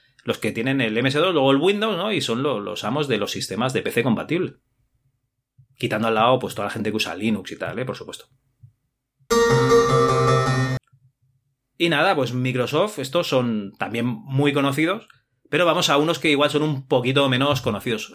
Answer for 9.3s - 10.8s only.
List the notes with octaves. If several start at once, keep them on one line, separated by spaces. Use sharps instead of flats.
A#3 A#4
C3
A#3
C3
C3
C3
C3